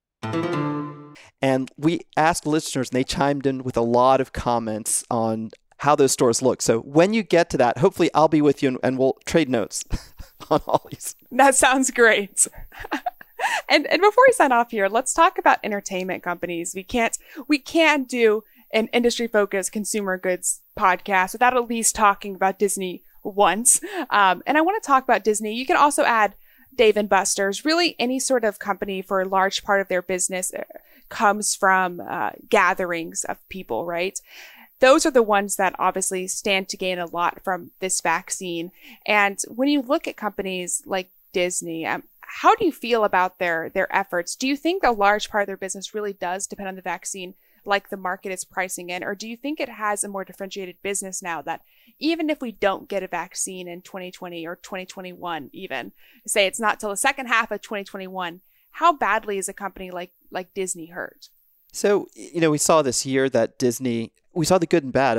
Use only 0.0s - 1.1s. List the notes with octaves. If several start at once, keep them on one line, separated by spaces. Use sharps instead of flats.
A2
E3
F3
D3